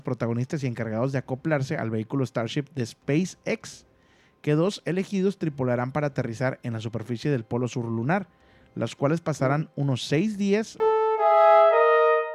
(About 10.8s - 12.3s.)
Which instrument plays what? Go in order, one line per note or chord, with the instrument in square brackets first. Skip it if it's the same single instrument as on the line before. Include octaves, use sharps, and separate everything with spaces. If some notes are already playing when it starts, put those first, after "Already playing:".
Already playing: [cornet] A4
[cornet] G#4 [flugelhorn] E5
[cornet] A#4 [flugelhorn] D#5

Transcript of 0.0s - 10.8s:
protagonistas y encargados de acoplarse al vehículo Starship de SpaceX, que dos elegidos tripularán para aterrizar en la superficie del polo sur lunar, las cuales pasarán unos seis días,